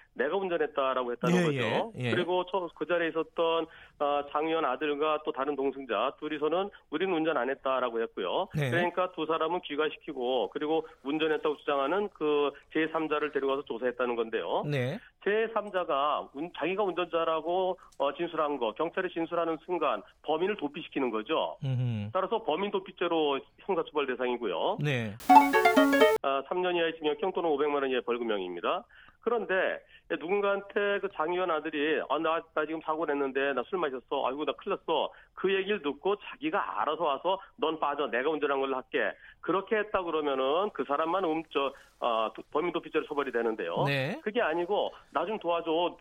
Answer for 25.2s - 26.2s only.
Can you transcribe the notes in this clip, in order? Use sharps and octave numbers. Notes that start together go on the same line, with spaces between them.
C#4 F#5
A5
F#5
F#4 A4 C#5
F5
C#4 D#5
C#5
A4 D#5